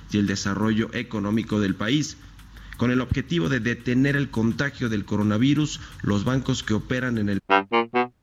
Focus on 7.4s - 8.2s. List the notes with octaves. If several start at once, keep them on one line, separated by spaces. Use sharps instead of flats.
G2
A#2
B2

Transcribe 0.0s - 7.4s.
y el desarrollo económico del país. Con el objetivo de detener el contagio del coronavirus, los bancos que operan en el